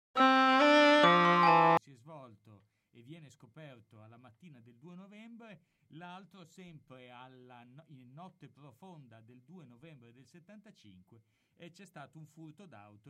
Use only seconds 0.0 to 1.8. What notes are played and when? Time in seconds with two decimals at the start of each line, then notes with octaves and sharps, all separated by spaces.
0.17 C4 E6
0.60 D4
1.04 F3 D6
1.25 C6
1.43 G#5
1.47 E3 A5